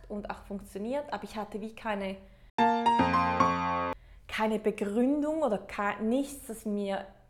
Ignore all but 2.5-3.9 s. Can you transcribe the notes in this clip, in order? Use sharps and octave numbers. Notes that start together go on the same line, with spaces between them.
A#3 A5
A#5
F2
C6
F2 C#6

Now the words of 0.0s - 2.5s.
und auch funktioniert, aber ich hatte wie keine,